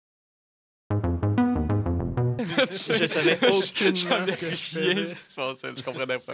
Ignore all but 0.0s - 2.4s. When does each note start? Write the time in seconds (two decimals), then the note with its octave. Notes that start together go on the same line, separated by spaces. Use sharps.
0.90 G#2
1.04 F2
1.23 G#2
1.38 B3
1.55 D#2
1.69 G#2
1.86 F2
1.99 F1
2.17 B2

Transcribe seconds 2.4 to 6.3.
Je savais aucunement ce que je rien ce qui se passait, je comprenais pas.